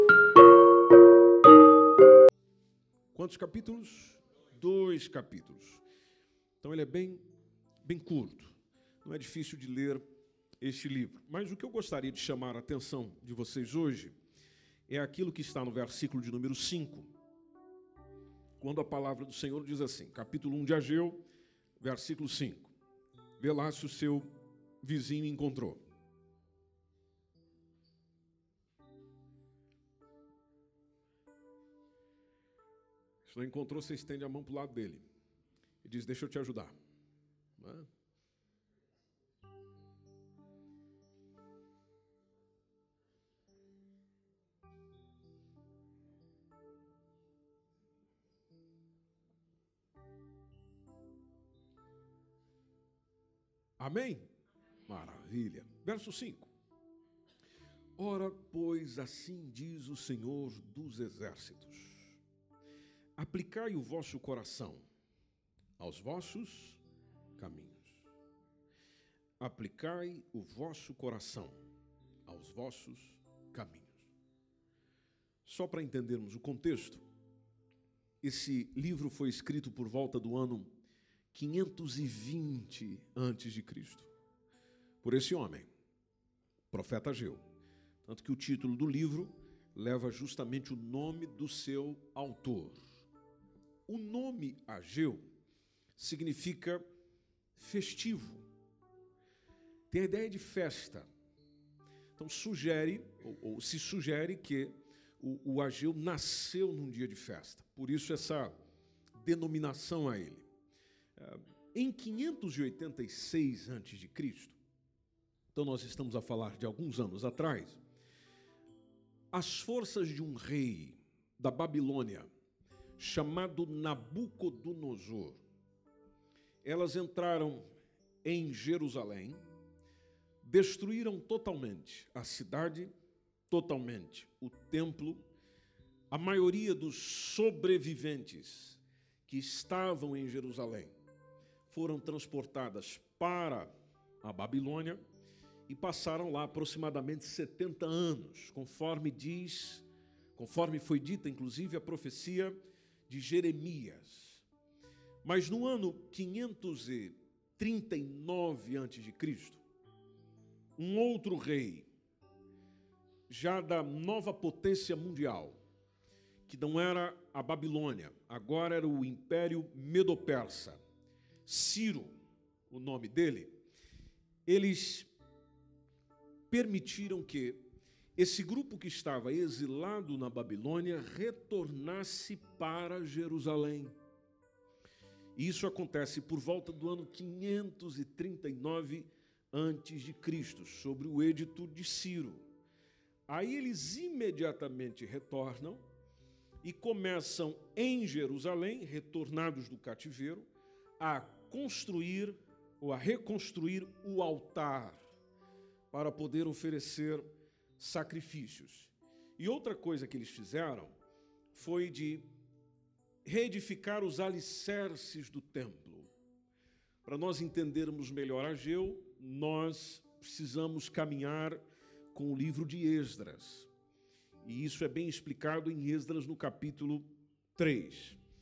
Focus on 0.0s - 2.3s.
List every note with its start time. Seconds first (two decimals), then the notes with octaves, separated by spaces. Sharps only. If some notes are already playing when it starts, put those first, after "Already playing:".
Already playing: G#4
0.09 F6
0.36 F4 A#4 C#5 C#6
0.90 F4 A#4 C#5
1.44 D#4 A#4 C#5 D#6
1.98 G4 C5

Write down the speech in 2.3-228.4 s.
Quantos capítulos? Dois capítulos. Então ele é bem, bem curto não é difícil de ler este livro. Mas o que eu gostaria de chamar a atenção de vocês hoje é aquilo que está no versículo de número 5, quando a palavra do Senhor diz assim, capítulo 1 de Ageu, versículo 5. Vê lá se o seu vizinho encontrou. Se não encontrou, você estende a mão para o lado dele e diz: Deixa eu te ajudar. Não é? Amém? Maravilha. Verso 5. Ora, pois assim diz o Senhor dos Exércitos: Aplicai o vosso coração aos vossos caminhos. Aplicai o vosso coração aos vossos caminhos. Só para entendermos o contexto, esse livro foi escrito por volta do ano 520 antes de Cristo. Por esse homem, profeta Ageu. Tanto que o título do livro leva justamente o nome do seu autor. O nome Ageu significa festivo. Tem a ideia de festa. Então sugere, ou, ou se sugere que o, o Ageu nasceu num dia de festa. Por isso essa denominação a ele. Em 586 a.C., então nós estamos a falar de alguns anos atrás, as forças de um rei da Babilônia, chamado Nabucodonosor, elas entraram em Jerusalém, destruíram totalmente a cidade, totalmente o templo, a maioria dos sobreviventes que estavam em Jerusalém foram transportadas para a Babilônia e passaram lá aproximadamente 70 anos, conforme diz, conforme foi dita inclusive a profecia de Jeremias. Mas no ano 539 a.C., um outro rei, já da nova potência mundial, que não era a Babilônia, agora era o Império Medo-Persa, Ciro, o nome dele, eles permitiram que esse grupo que estava exilado na Babilônia retornasse para Jerusalém. E isso acontece por volta do ano 539 antes de Cristo, sobre o edito de Ciro. Aí eles imediatamente retornam e começam em Jerusalém, retornados do cativeiro, a construir ou a reconstruir o altar para poder oferecer sacrifícios. E outra coisa que eles fizeram foi de reedificar os alicerces do templo. Para nós entendermos melhor Ageu, nós precisamos caminhar com o livro de Esdras. E isso é bem explicado em Esdras no capítulo 3.